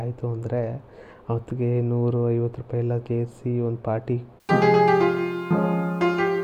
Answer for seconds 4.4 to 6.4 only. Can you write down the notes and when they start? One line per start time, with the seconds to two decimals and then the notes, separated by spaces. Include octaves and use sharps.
4.49 C3 F3 G#3 G4
4.62 G#4
4.74 G#4
4.88 G4
5.00 F4
5.50 F3 G#3 C#4
6.01 F4
6.18 G4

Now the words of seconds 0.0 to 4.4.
ಆಯಿತು ಅಂದರೆ, ಅವತ್ತಿಗೆ ನೂರು ಐವತ್ತು ರೂಪಾಯಿ ಎಲ್ಲ ಸೇರಿಸಿ ಒಂದು ಪಾರ್ಟಿ